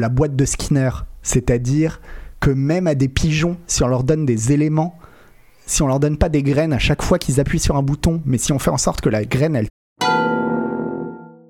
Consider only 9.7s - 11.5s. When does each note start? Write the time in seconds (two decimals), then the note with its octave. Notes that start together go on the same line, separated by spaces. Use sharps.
10.01 F1 E3 A#3 B4 F#5 A5 F6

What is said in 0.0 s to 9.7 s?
la boîte de Skinner, c'est-à-dire que même à des pigeons, si on leur donne des éléments, si on leur donne pas des graines à chaque fois qu'ils appuient sur un bouton, mais si on fait en sorte que la graine elle